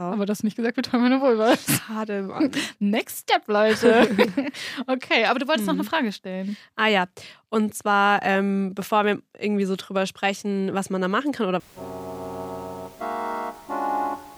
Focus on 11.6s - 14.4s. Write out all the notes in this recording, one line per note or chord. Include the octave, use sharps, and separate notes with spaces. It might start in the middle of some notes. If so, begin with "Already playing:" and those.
F#2 C3 F#3
G#3 A#3 D#4 F#4 E5 F5
G#3 C#4 D4 F4 F#4